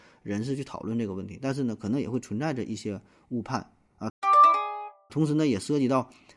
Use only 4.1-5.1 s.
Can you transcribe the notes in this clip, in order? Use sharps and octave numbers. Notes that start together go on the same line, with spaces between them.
G4
D5
E4
G#4